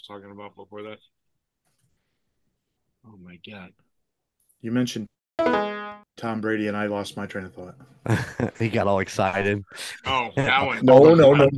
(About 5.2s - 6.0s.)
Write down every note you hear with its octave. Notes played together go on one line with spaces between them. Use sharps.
E4
B3
G#3